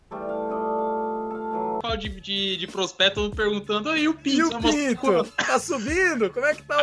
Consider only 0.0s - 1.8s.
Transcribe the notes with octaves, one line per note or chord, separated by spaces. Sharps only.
E3 G3 A3 A4
F5
F4 A4 D5 D#5
F5
A4 F5
A2 E3 F#3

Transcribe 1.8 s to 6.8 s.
falo de, de, de prospecto, eu tô perguntando, e o Pinto? E o Mas, Pinto? Tá subindo? Como é que tá